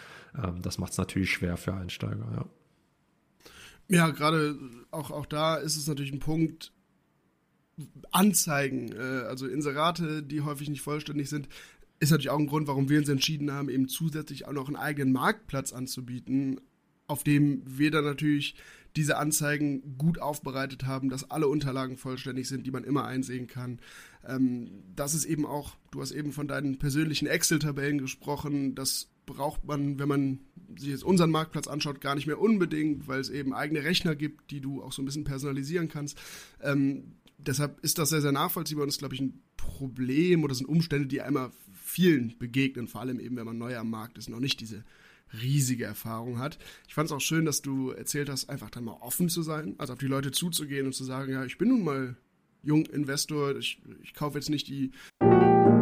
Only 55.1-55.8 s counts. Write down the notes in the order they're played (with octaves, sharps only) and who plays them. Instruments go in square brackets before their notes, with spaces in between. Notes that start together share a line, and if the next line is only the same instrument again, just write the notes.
[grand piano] A#2 F3 G#3 G4
F#4
G4
A#2 F3 G#3